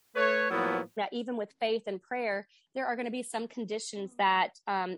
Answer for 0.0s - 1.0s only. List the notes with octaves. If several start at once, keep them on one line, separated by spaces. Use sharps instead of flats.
A3 B4 C#5
A2 F3 F#3 A#3 B3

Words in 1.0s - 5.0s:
that even with faith and prayer, there are going to be some conditions that um,